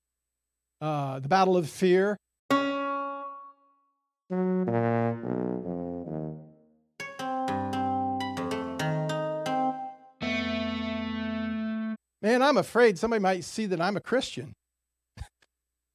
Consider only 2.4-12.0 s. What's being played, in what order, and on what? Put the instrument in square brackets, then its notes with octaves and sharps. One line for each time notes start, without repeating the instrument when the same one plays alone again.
[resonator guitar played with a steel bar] C#4
[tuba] F#3
A#2
B1
F2
D#2
[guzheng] C#5
C4
G2
C4
B5
F2
A3
D#3
D#4
C4
[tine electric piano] F2 B3 E5 [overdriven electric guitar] A3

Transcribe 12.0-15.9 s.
Man, I'm afraid somebody might see that I'm a Christian.